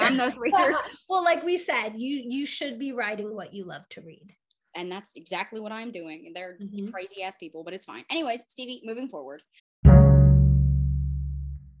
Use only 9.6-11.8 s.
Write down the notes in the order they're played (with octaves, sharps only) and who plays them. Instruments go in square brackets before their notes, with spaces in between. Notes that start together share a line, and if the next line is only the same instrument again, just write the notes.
[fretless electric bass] C#2 C#3 F3 F#3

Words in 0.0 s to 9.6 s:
I'm the reader. well, like we said, you you should be writing what you love to read. And that's exactly what I'm doing. And they're Mhm. crazy ass people, but it's fine. Anyways, Stevie, moving forward.